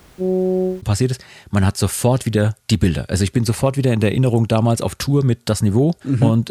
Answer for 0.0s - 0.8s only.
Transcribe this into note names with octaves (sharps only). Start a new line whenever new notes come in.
F#3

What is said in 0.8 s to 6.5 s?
passiert ist, man hat sofort wieder die Bilder. Also ich bin sofort wieder in der Erinnerung damals auf Tour mit das Niveau und